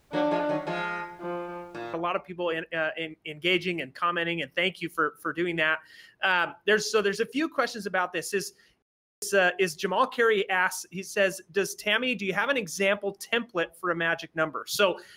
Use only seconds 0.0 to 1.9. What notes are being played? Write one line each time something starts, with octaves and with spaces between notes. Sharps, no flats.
F#3 A#3 D4
F3 G#3
D#3 F#3
F3 G#3
F3
A#2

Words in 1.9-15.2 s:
a lot of people in, uh, in engaging and commenting, and thank you for for doing that. Um, there's so there's a few questions about this. Is uh, is Jamal Carey asks, he says, does Tammie, do you have an example template for a magic number? So